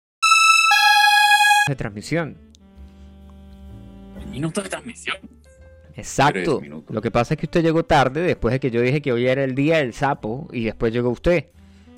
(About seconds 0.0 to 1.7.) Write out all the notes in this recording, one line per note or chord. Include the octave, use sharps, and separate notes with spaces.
E6
G#5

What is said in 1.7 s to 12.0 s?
de transmisión. ¿Minutos de transmisión? Exacto. Lo que pasa es que usted llegó tarde después de que yo dije que hoy era el día del sapo y después llegó usted